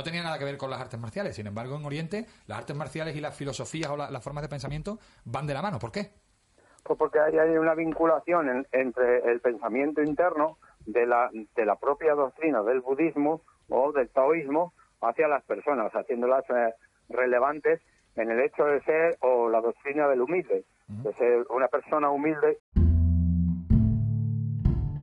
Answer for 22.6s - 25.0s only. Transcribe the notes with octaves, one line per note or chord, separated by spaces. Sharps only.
E2 F3
A2 D3
D3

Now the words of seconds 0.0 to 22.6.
no tenía nada que ver con las artes marciales. Sin embargo, en Oriente, las artes marciales y las filosofías o las formas de pensamiento van de la mano. ¿Por qué? Pues porque hay, hay una vinculación entre el pensamiento interno de la, de la propia doctrina del budismo o del taoísmo hacia las personas, haciéndolas eh, relevantes en el hecho de ser o la doctrina del humilde, de ser una persona humilde